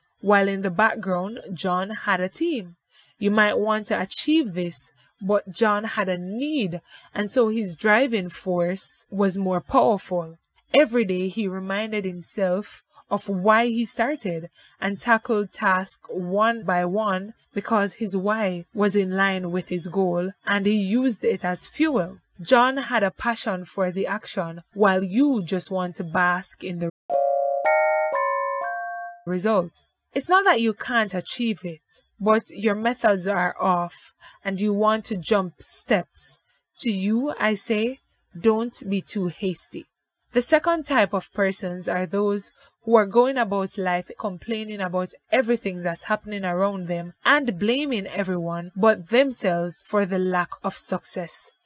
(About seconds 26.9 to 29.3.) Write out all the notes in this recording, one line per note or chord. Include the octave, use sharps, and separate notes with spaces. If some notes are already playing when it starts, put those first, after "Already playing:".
C#5 D5 F5
D#5 G5 A5 F6 A#6 C#7
C#5 B5 C6 A6 C#7
F5 C#6 G6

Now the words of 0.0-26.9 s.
while in the background, John had a team. You might want to achieve this, but John had a need, and so his driving force was more powerful. Every day he reminded himself of why he started and tackled tasks one by one because his why was in line with his goal and he used it as fuel. John had a passion for the action while you just want to bask in the